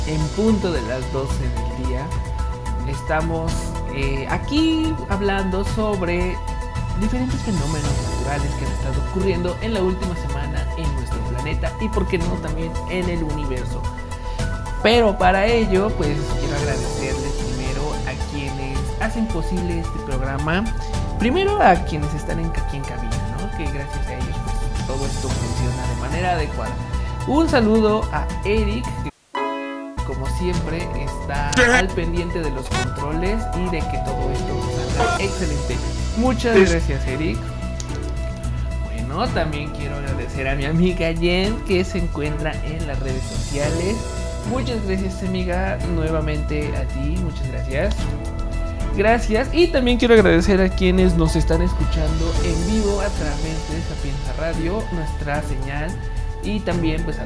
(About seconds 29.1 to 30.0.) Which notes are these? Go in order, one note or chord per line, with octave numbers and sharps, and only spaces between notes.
C#4 E4 G#4 B5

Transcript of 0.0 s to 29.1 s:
en punto de las 12 del día, estamos eh, aquí hablando sobre diferentes fenómenos naturales que han estado ocurriendo en la última semana en nuestro planeta y, por qué no, también en el universo. Pero para ello, pues quiero agradecerles primero a quienes hacen posible este programa. Primero a quienes están en, aquí en cabina, ¿no? Que gracias a ellos pues, todo esto funciona de manera adecuada. Un saludo a Eric, que